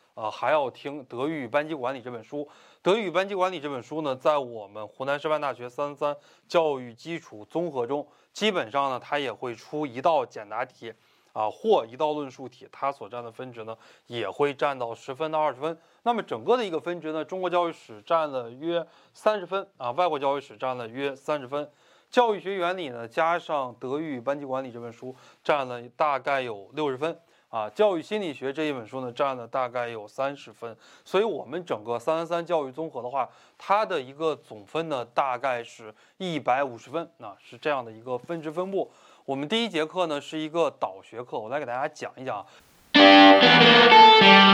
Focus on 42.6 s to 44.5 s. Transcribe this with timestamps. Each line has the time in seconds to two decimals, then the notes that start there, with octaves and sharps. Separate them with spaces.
42.96 D4 G4
43.43 E2 B3
43.61 A#3 B3
43.92 A4
44.21 G3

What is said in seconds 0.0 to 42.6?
呃，还要听《德育与班级管理》这本书，《德育与班级管理》这本书呢，在我们湖南师范大学三三教育基础综合中，基本上呢，它也会出一道简答题，啊，或一道论述题，它所占的分值呢，也会占到十分到二十分。那么整个的一个分值呢，中国教育史占了约三十分，啊，外国教育史占了约三十分，教育学原理呢，加上《德育与班级管理》这本书，占了大概有六十分。啊，教育心理学这一本书呢，占了大概有三十分，所以我们整个三三三教育综合的话，它的一个总分呢，大概是一百五十分，啊，是这样的一个分值分布。我们第一节课呢是一个导学课，我来给大家讲一讲